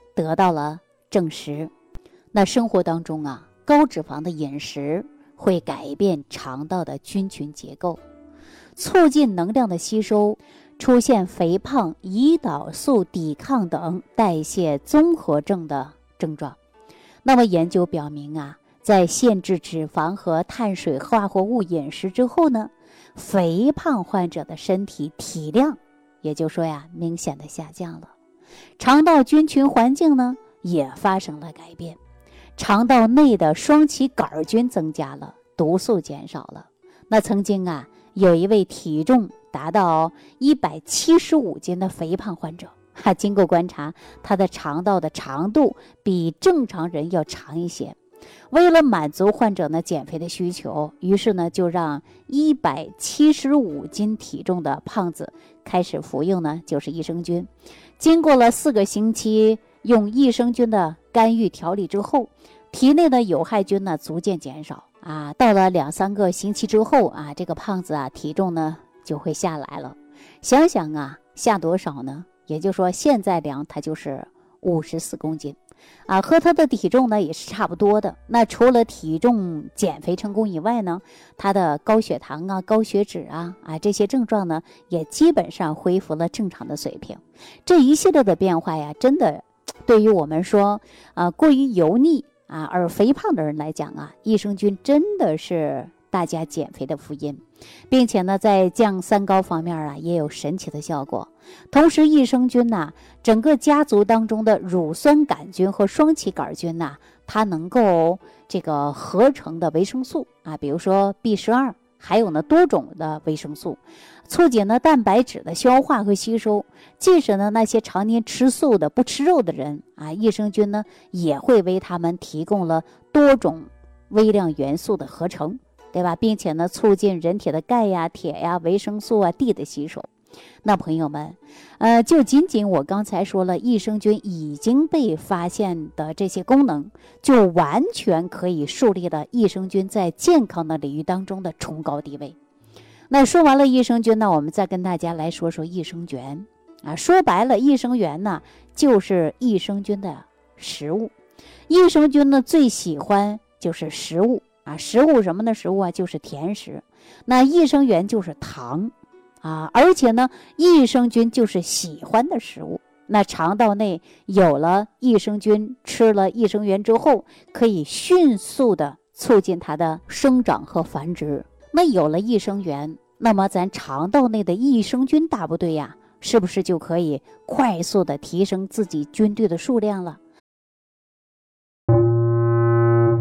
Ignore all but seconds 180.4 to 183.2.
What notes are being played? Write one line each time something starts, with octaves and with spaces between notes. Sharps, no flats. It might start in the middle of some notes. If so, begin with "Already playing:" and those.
A#2